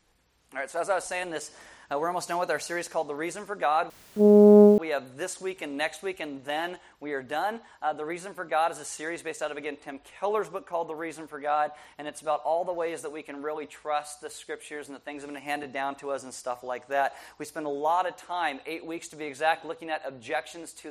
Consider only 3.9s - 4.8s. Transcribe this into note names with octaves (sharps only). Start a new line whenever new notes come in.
G#3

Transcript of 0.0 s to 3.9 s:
All right, so as I was saying this, uh, we're almost done with our series called The Reason for God.